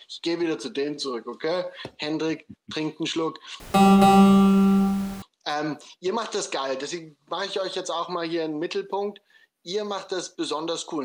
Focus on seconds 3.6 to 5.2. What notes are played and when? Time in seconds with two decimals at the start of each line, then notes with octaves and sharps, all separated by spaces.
3.74 G3
4.02 G3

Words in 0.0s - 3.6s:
Ich gehe wieder zu dem zurück, okay? Hendrik, trinkt einen Schluck.